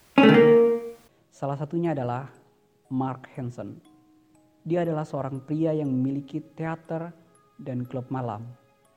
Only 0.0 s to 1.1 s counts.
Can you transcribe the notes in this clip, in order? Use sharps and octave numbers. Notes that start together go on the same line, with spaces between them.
C#4
A3
D#3
A#3